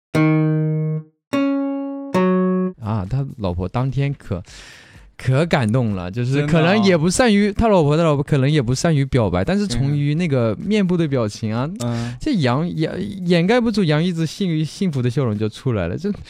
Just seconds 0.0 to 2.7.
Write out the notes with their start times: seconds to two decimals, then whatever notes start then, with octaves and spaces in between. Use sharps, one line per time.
0.15 D#3
1.33 C#4
2.14 F#3